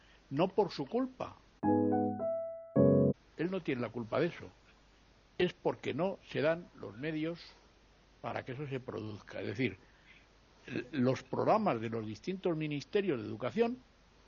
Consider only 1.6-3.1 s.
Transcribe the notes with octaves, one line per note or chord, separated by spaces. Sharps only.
G#2 G#3 B3 G#5
F#5
E5
F#2 C#3 G#3 B3 C#5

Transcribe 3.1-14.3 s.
él no tiene la culpa de eso, es porque no se dan los medios para que eso se produzca. Es decir, los programas de los distintos ministerios de educación